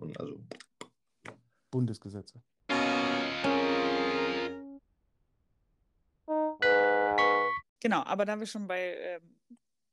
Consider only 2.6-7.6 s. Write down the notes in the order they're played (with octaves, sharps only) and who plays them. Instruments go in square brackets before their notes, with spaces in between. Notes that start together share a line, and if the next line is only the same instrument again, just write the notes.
[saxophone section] B2 A#3 C#4 [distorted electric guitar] F4 D#5
[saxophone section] F2 G#4 A#4 [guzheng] C#4
[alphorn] D#4
[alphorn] G#2 [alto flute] B4 [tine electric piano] F#6 B6
[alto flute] B4 [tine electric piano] C#6 B6